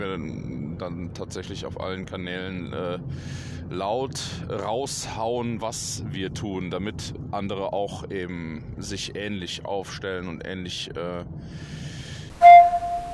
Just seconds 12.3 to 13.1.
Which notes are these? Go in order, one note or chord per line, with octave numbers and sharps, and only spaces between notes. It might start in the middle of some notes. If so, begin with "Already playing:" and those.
F5